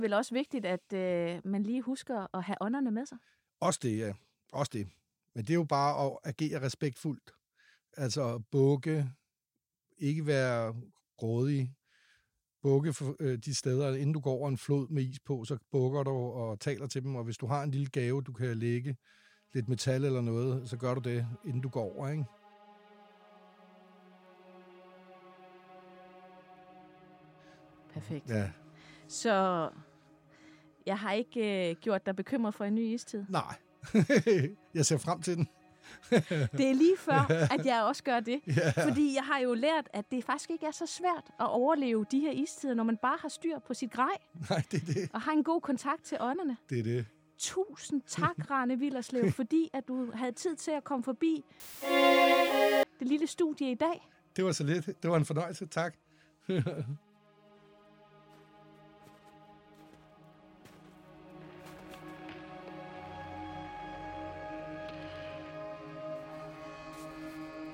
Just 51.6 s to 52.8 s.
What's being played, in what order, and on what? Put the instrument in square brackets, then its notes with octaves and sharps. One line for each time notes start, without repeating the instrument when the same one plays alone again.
[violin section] C#4 F4 C5 F5
C#4 G#4 D#5